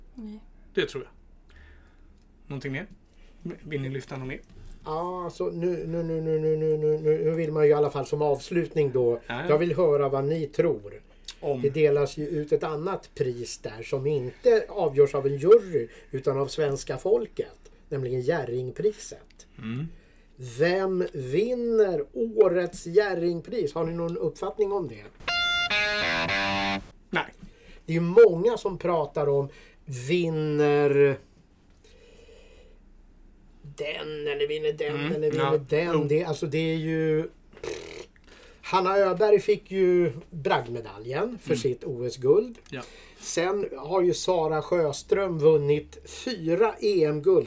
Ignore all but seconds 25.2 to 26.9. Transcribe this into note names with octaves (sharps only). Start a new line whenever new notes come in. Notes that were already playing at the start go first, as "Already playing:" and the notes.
F5
G#3
E2
G2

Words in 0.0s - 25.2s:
Nej. Det tror jag. Någonting mer? Vill ni lyfta något mer? Ja, alltså nu, nu, nu, nu, nu, nu, nu, vill man ju i alla fall som avslutning då. Ja. Jag vill höra vad ni tror. Om... Det delas ju ut ett annat pris där som inte avgörs av en jury utan av svenska folket. Nämligen Jerringpriset. Mm. Vem vinner årets Jerringpris? Har ni någon uppfattning om det?